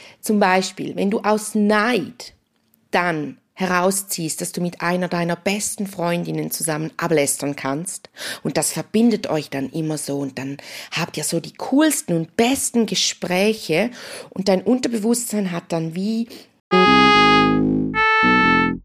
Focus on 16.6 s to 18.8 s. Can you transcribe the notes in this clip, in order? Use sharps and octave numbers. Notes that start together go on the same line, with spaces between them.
F#3 G#4
C2
G#1
A4
B1
F1